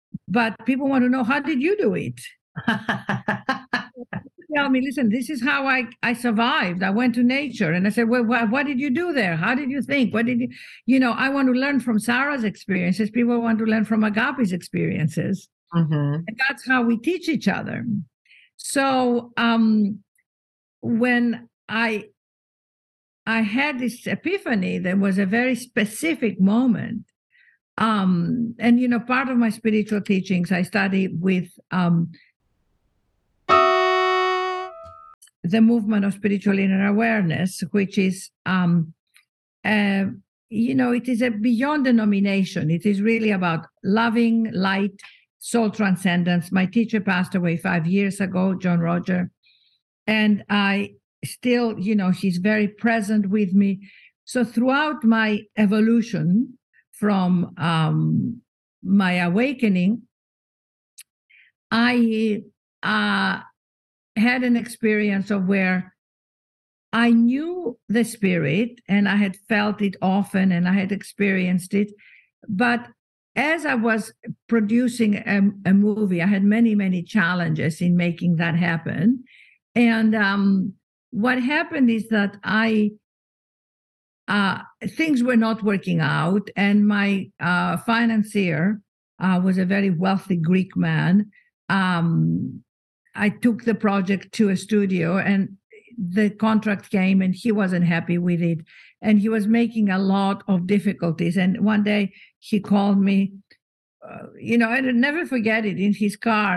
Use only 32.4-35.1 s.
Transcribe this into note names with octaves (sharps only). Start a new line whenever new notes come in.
F#4 E5 D#6 E6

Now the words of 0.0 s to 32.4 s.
but people want to know how did you do it? tell me, listen, this is how I, I survived. I went to nature and I said, well, what, what did you do there? How did you think? What did you, you know, I want to learn from Sarah's experiences. People want to learn from Agapi's experiences. Mm-hmm. And that's how we teach each other. So um, when I I had this epiphany, there was a very specific moment. Um, and you know, part of my spiritual teachings, I study with um,